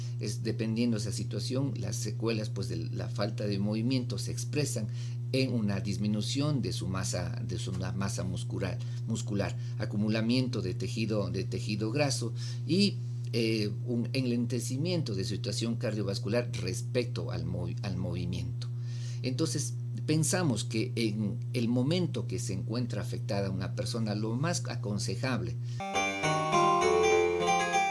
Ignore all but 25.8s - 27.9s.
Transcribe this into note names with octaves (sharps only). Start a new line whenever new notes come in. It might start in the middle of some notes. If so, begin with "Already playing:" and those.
Already playing: G3
G2 G4
D#3 F#4
G3 F4
F2 F#4
G4
F2
F3
G4
G#4
G4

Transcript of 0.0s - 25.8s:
es dependiendo de esa situación, las secuelas pues, de la falta de movimiento se expresan en una disminución de su masa, de su masa muscular, muscular acumulamiento de tejido, de tejido graso y eh, un enlentecimiento de situación cardiovascular respecto al, al movimiento. Entonces, pensamos que en el momento que se encuentra afectada una persona, lo más aconsejable,